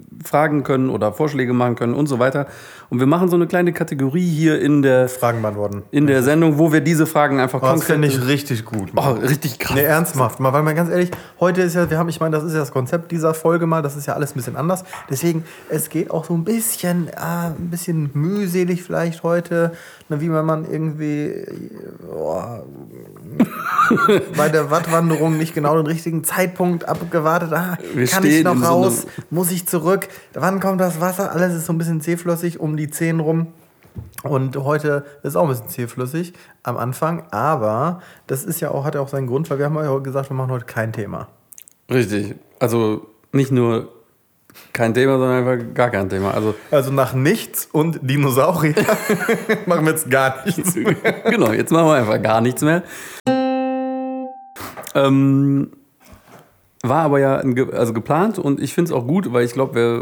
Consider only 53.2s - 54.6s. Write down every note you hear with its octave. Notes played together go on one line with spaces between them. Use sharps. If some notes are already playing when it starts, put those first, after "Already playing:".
C4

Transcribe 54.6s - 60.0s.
Ähm, war aber ja ein also geplant und ich finde es auch gut, weil ich glaube,